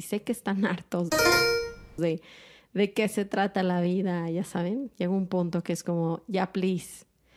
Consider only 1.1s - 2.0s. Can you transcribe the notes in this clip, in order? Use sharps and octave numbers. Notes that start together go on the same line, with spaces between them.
D#4
A#4
F4
A#4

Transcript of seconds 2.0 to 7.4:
de de qué se trata la vida, ya saben. Llega un punto que es como, ya, please,